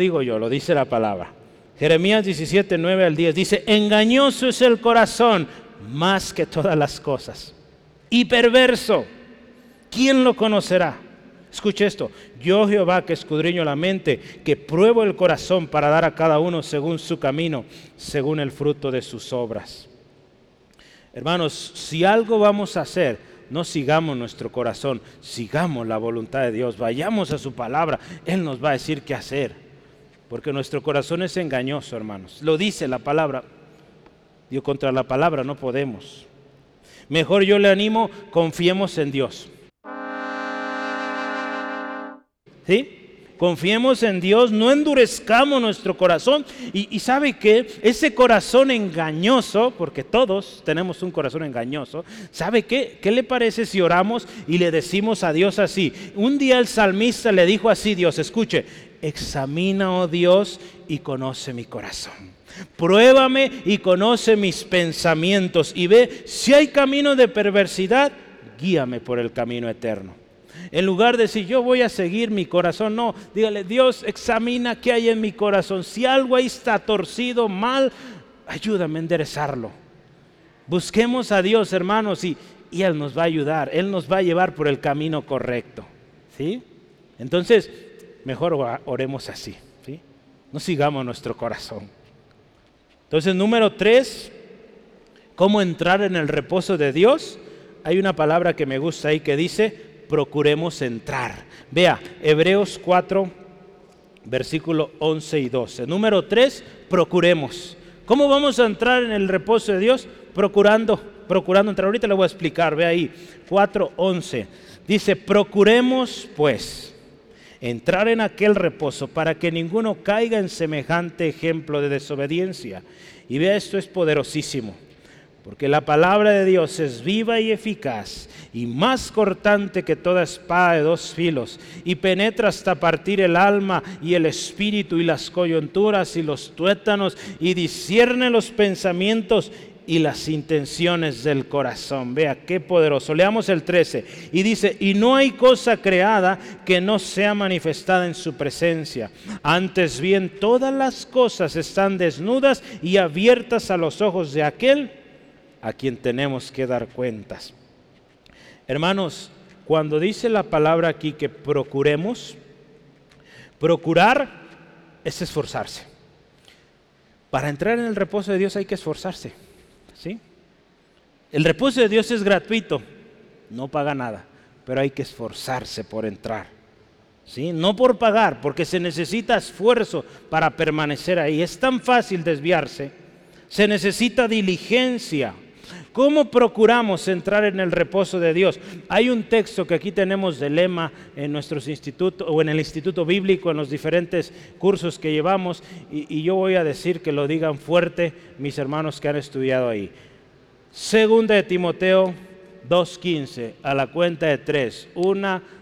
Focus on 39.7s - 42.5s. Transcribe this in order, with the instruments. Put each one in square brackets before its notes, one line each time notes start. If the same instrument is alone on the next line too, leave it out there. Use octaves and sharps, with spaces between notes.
[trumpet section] G#3 C4 D4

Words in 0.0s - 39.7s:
digo yo, lo dice la palabra. Jeremías 17, 9 al 10 dice, engañoso es el corazón más que todas las cosas. Y perverso, ¿quién lo conocerá? Escuche esto, yo Jehová que escudriño la mente, que pruebo el corazón para dar a cada uno según su camino, según el fruto de sus obras. Hermanos, si algo vamos a hacer, no sigamos nuestro corazón, sigamos la voluntad de Dios, vayamos a su palabra, Él nos va a decir qué hacer, porque nuestro corazón es engañoso, hermanos. Lo dice la palabra. Dios contra la palabra no podemos. Mejor yo le animo, confiemos en Dios.